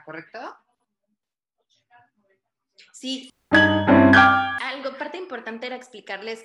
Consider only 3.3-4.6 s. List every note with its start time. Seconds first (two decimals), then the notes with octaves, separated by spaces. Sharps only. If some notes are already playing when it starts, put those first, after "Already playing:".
3.51 G2 D#4 G#6 F#7
3.87 G2 C4 C#4 E4
4.13 G5 D6 F6 G6 G#6